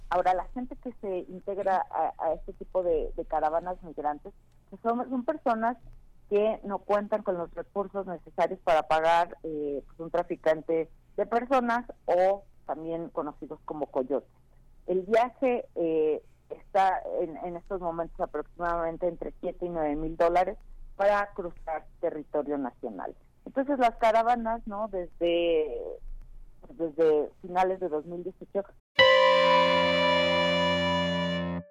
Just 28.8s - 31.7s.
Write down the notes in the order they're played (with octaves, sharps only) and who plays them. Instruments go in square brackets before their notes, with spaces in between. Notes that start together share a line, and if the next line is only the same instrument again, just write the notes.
[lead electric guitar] F2 C6 [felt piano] C5 [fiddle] D5 [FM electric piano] B5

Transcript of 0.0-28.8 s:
Ahora, la gente que se integra a, este tipo de, caravanas migrantes, son, son, personas que no cuentan con los recursos necesarios para pagar eh, pues, un traficante de personas o también conocidos como coyotes. El viaje eh, está en, en, estos momentos aproximadamente entre 7 y 9 mil dólares para cruzar territorio nacional. Entonces las caravanas, ¿no? Desde desde finales de 2018